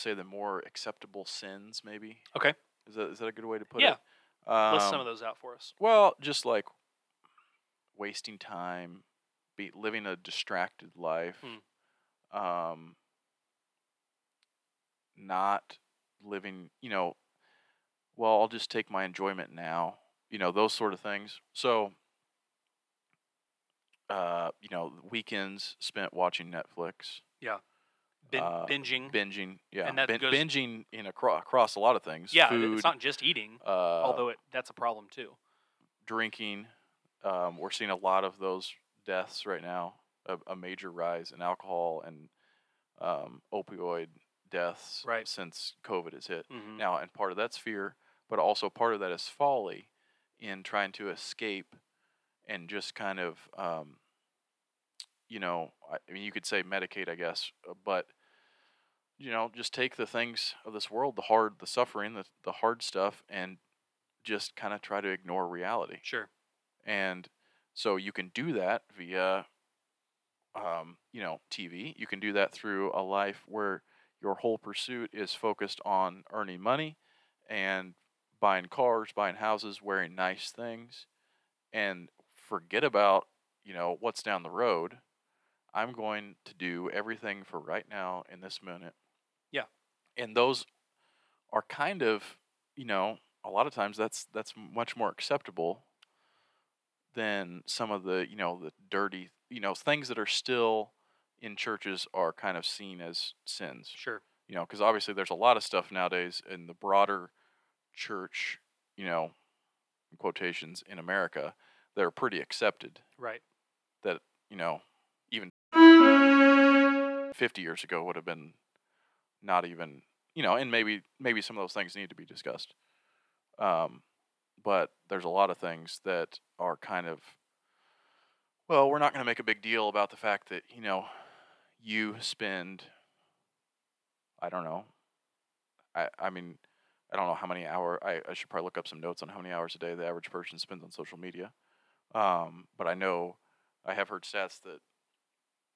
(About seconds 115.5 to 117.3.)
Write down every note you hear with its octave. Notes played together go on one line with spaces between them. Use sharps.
E4
C#4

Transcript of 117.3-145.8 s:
50 years ago would have been not even you know and maybe maybe some of those things need to be discussed. Um, but there's a lot of things that are kind of well we're not going to make a big deal about the fact that you know you spend i don't know i i mean i don't know how many hour i, I should probably look up some notes on how many hours a day the average person spends on social media. Um, but i know i have heard stats that